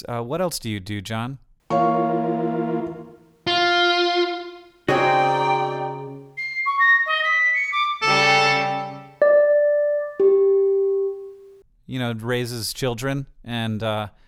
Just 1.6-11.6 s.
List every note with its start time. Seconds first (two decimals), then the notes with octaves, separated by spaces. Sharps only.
1.70 E3 A#3 F4 C#5 F5 C#6
3.47 F4
4.88 C#3 C4 D#4 F#4 G#4 C#5 D5 G5
6.37 C7
6.66 C#6
6.79 A#6
7.06 D#5
7.24 B6
7.54 C#7
7.72 D6
8.02 C#3 G3 A4
9.22 D5
10.20 G4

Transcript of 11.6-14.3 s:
You know, raises children and uh,